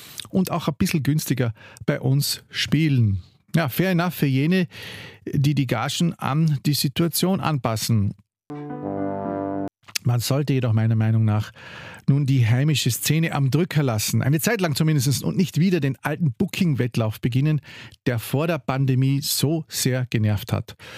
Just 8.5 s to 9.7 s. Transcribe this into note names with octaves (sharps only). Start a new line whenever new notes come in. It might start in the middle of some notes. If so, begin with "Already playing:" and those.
Already playing: D3
B3
G2
D4
G3
D3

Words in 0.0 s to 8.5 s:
und auch ein bisschen günstiger bei uns spielen. Ja, fair enough für jene, die die Gagen an die Situation anpassen.